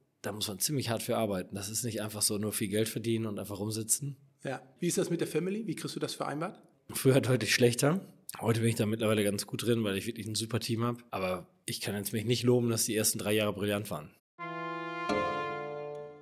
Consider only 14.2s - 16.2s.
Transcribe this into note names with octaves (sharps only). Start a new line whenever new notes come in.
E3 F4 C6
G#2 D3 D4 F5